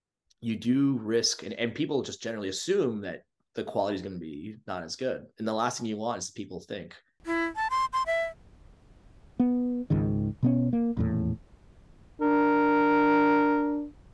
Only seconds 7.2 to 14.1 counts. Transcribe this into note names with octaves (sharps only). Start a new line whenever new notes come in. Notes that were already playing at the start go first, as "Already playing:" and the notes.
E4
A5
C6
C6
E5
B3
G#1 C#2 G#2 D#3
B2 B3 C#4
A#3
D#1 E2 A2
D4 A#4